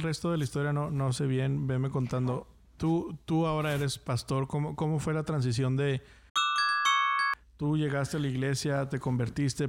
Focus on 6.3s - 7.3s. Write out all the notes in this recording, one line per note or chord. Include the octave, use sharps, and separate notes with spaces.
D6 E6 F#6 E7
D6 G#6
G#6
C#6 E6 C#7
G#6